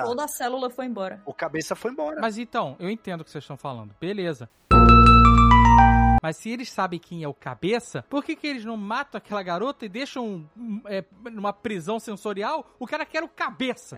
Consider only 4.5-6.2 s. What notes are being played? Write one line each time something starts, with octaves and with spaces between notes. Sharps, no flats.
A#1 A#2 A#3 E6
E6
E6
D6
D6
B5
A#5
G5